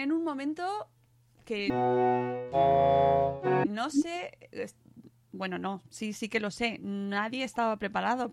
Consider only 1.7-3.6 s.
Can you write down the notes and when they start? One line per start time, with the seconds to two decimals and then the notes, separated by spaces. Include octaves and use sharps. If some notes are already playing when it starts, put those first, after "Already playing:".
Already playing: B2 B3 F#4
2.51 E2 C#3 E3
3.43 C#3 F#3 B3 F#4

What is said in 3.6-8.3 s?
no sé bueno, no, sí, sí que lo sé, nadie estaba preparado